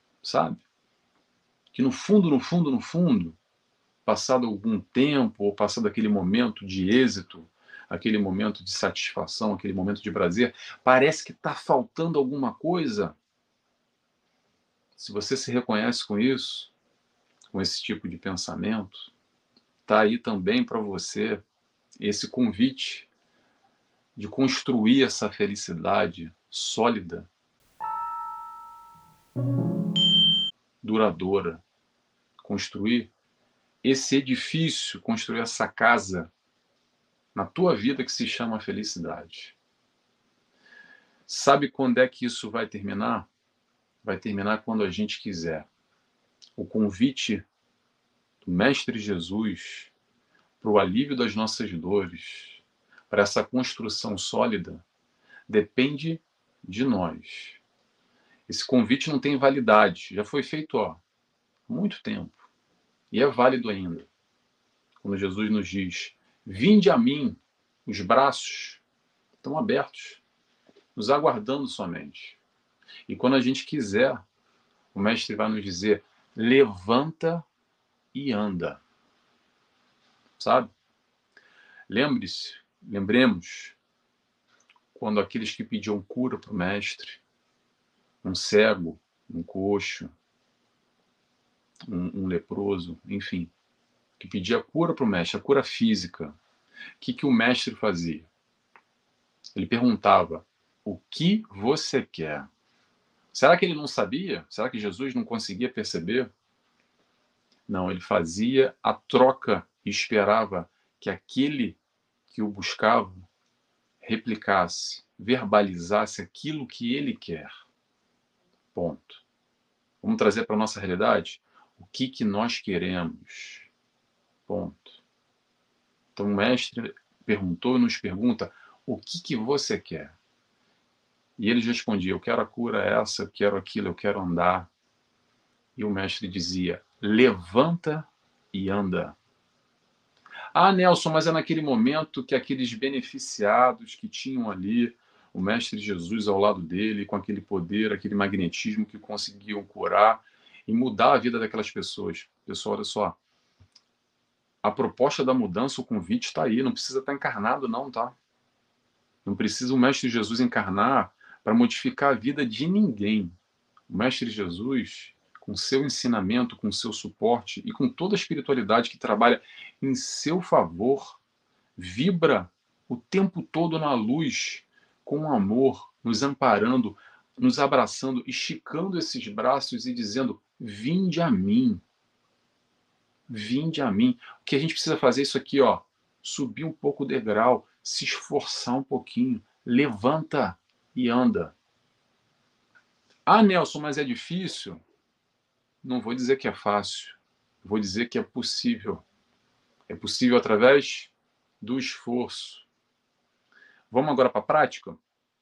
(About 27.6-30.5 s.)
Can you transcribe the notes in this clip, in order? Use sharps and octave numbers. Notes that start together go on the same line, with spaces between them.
A5 A#5 E6
B2 C#4 C#5
E3 F3 G#3
G7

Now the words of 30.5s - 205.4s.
duradoura, construir esse edifício, construir essa casa na tua vida que se chama felicidade. Sabe quando é que isso vai terminar? Vai terminar quando a gente quiser. O convite do Mestre Jesus para o alívio das nossas dores, para essa construção sólida, depende de nós. Esse convite não tem validade, já foi feito ó, há muito tempo e é válido ainda. Quando Jesus nos diz: Vinde a mim, os braços estão abertos, nos aguardando somente. E quando a gente quiser, o Mestre vai nos dizer: levanta e anda. Sabe? Lembre-se, lembremos, quando aqueles que pediam cura para o Mestre, um cego, um coxo, um, um leproso, enfim, que pedia cura para o mestre, a cura física. O que, que o mestre fazia? Ele perguntava: O que você quer? Será que ele não sabia? Será que Jesus não conseguia perceber? Não, ele fazia a troca e esperava que aquele que o buscava replicasse, verbalizasse aquilo que ele quer. Ponto. Vamos trazer para a nossa realidade? O que, que nós queremos? Ponto. Então o mestre perguntou e nos pergunta: o que, que você quer? E eles respondiam: eu quero a cura essa, eu quero aquilo, eu quero andar. E o mestre dizia: levanta e anda. Ah, Nelson, mas é naquele momento que aqueles beneficiados que tinham ali o Mestre Jesus ao lado dele, com aquele poder, aquele magnetismo que conseguiam curar, e mudar a vida daquelas pessoas. Pessoal, olha só. A proposta da mudança, o convite está aí, não precisa estar tá encarnado, não, tá? Não precisa o Mestre Jesus encarnar para modificar a vida de ninguém. O Mestre Jesus, com seu ensinamento, com seu suporte e com toda a espiritualidade que trabalha em seu favor, vibra o tempo todo na luz, com amor, nos amparando, nos abraçando, esticando esses braços e dizendo: Vinde a mim. Vinde a mim. O que a gente precisa fazer é isso aqui, ó. Subir um pouco o degrau, se esforçar um pouquinho. Levanta e anda. Ah, Nelson, mas é difícil? Não vou dizer que é fácil. Vou dizer que é possível. É possível através do esforço. Vamos agora para a prática?